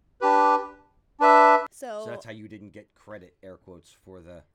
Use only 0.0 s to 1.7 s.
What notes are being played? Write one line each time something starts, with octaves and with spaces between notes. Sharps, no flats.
D4 G4 B4
D4 B4 E5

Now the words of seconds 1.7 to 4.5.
So- that's how you didn't get credit, air quotes, for the.